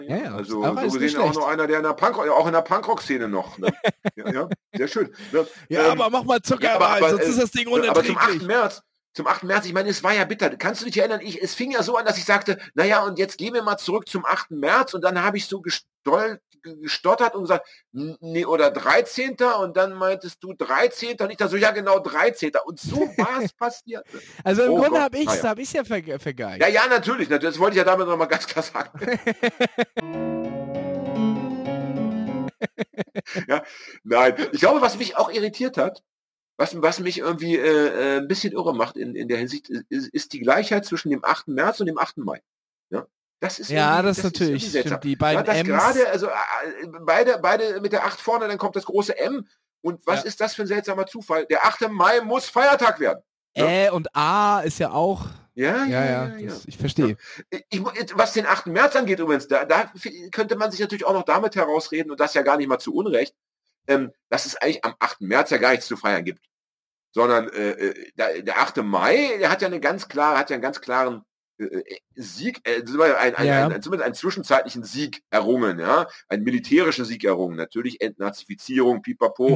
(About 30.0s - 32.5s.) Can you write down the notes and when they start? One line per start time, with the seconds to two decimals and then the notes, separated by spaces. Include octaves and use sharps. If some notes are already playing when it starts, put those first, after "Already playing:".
Already playing: D#3 E4
30.13 D#2
30.44 C#3
30.74 F#2 D#4
30.95 C4
31.05 C#3
31.15 A3
31.35 F#2 C4
31.50 C4
31.65 C#3 C#4
31.80 C4
31.96 F#2 A3
32.11 A3
32.26 C#3 C4